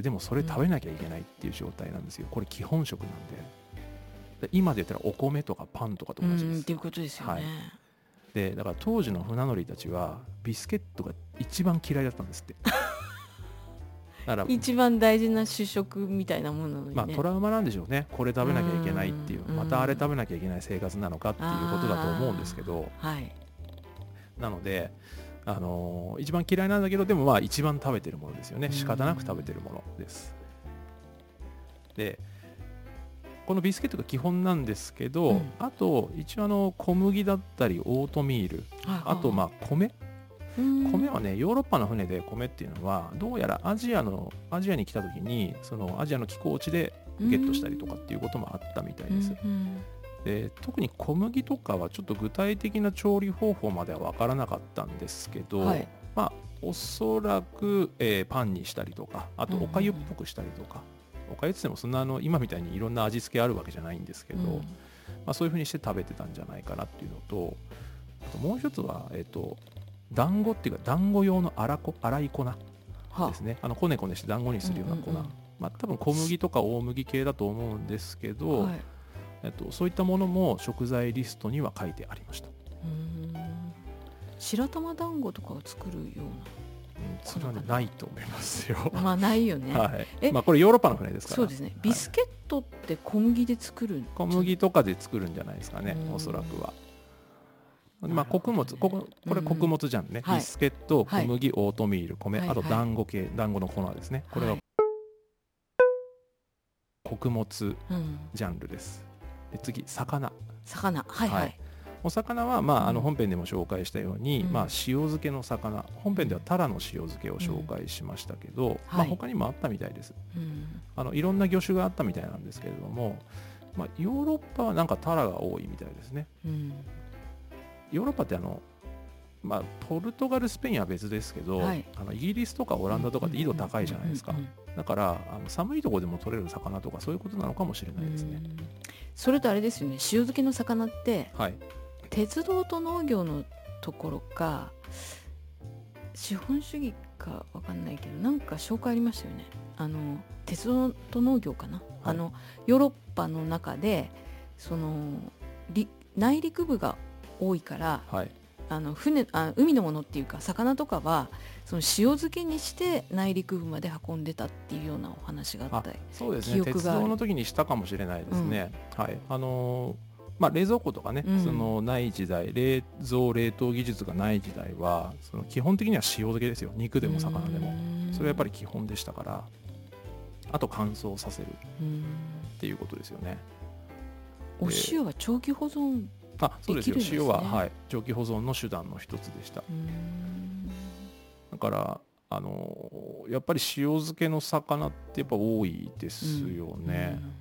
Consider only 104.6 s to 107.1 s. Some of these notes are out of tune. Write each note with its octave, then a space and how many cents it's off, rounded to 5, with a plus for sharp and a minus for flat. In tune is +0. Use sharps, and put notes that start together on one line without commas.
A4 -40
B4 +20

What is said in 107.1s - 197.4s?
穀物うん、ジャンルです、で次魚。魚。はいはい、はいお魚は、まあ、あのうん本編でも紹介したように、うん。まあ、塩漬けの魚。本編ではタラの塩漬けを紹介しましたけど、まあ、はい他にもあったみたいです。うん。あのいろんな魚種があったみたいなんですけれども、まあ、ヨーロッパはなんかタラが多いみたいですね。うん。ヨーロッパってあの、まあ、ポルトガルスペインは別ですけど、はい。あのイギリスとかオランダとかって緯度高いじゃないですか。だからあの寒いところでも取れる魚とかそういうことなのかもしれうんないですね、うん。それとあれですよね。塩漬けの魚ってはい鉄道と農業のところか資本主義かわかんないけどなんか紹介ありましたよね。あの鉄道と農業かな、あのヨーロッパの中でそのり内陸部が多いからはい。あの船あ海のものっていうか魚とかはその塩漬けにして内陸部まで運んでたっていうようなお話があったりそうですね。鉄記憶がある。道の時にしたかもしれないですね、はい。あのーまあ、冷蔵庫とかね、うん。そのない時代冷蔵冷凍技術がない時代はその基本的には塩漬けですよ。肉でも魚でも。それはやっぱり基本でしたから。あと乾燥させる。っうん。ていうことですよね。お塩は長期保存あそうですよ。ね。塩は、はい、長期保存の手段の一つでした。うん。だからあのーやっぱり塩漬けの魚ってやっぱ多いですよね、